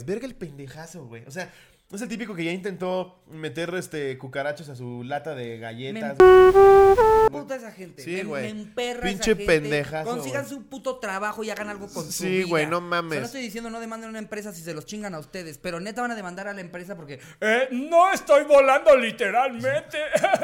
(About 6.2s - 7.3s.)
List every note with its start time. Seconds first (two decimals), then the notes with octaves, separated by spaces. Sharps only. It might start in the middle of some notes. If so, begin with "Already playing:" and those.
Already playing: F#4
6.53 G4
6.97 B4
7.01 A4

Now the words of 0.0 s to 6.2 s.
Verga el pendejazo, güey. O sea, es el típico que ya intentó meter este cucarachos a su lata de Me galletas,